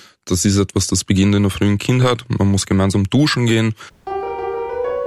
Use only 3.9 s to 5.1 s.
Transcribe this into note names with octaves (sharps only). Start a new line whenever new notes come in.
G4
A#4
G4
A#4
B4
C#5